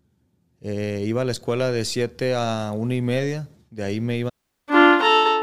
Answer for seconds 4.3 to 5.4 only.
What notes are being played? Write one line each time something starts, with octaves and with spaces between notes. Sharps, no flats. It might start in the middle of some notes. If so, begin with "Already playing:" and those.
D4 F4
A4 A#5